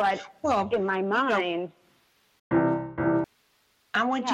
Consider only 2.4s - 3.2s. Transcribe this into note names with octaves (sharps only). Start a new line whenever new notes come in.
C2 C3 E3
C2 C3 E3